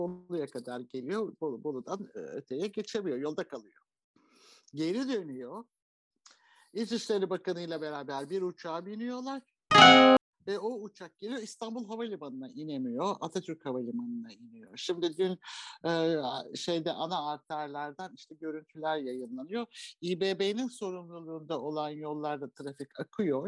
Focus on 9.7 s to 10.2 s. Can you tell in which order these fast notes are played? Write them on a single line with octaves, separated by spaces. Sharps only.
D#5 G#4 C4 F#5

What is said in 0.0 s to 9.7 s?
Bolu'ya kadar geliyor. Bolu, Bolu'dan e, öteye geçemiyor. Yolda kalıyor. Geri dönüyor. İçişleri Bakanı ile beraber bir uçağa biniyorlar